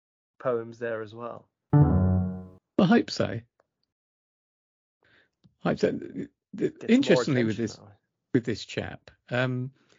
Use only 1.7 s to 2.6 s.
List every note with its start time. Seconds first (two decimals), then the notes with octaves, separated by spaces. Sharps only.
1.73 D3
1.81 E2
1.90 F#2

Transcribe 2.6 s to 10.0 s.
I hope so. I hope so. Gets Interestingly, with this with this chap, um,